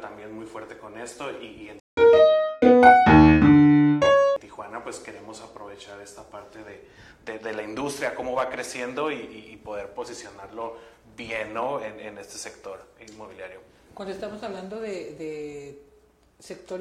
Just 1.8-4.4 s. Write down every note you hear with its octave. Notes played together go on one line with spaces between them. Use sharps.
A#4
D#5
B3
F#5
D#2
D3
C#5